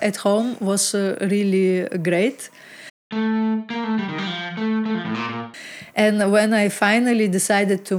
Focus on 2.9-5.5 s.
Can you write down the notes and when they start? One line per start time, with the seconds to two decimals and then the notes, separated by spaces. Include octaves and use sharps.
3.12 A3
3.70 A#3
3.84 A3
3.99 G3
4.09 D#3
4.18 G3
4.27 F3
4.57 A3
4.86 A3
4.95 F3
5.05 A2
5.14 A#2
5.29 A#2